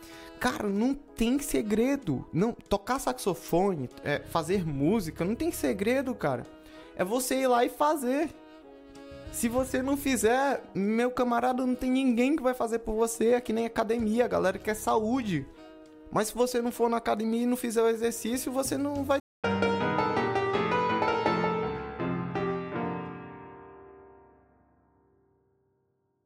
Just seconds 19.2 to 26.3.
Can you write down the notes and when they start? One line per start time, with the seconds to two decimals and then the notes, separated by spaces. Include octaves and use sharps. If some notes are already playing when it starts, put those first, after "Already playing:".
19.44 G2 A#4
19.62 A#4
19.80 D#3 G#3 B3 G#4
19.98 A4
20.16 A#2 G4
20.35 G4
20.53 F3 A3 G#4
20.71 B4
20.89 A2 B4
21.02 A4
21.08 A#4
21.26 F3 A3 A4
21.44 A4
21.63 C#2
21.99 C3 F3 G#3
22.35 F2 G4
22.72 D3 F3 A#3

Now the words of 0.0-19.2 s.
Cara, não tem segredo. Não, tocar saxofone, é, fazer música, não tem segredo, cara. É você ir lá e fazer. Se você não fizer, meu camarada, não tem ninguém que vai fazer por você. É que nem academia, a galera quer saúde. Mas se você não for na academia e não fizer o exercício, você não vai